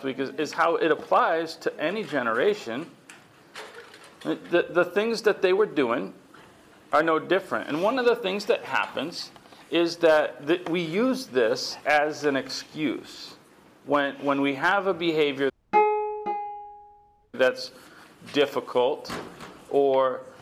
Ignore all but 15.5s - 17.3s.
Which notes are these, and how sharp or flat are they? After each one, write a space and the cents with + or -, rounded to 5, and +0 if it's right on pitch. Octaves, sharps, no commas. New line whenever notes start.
G#4 +30
G#4 -10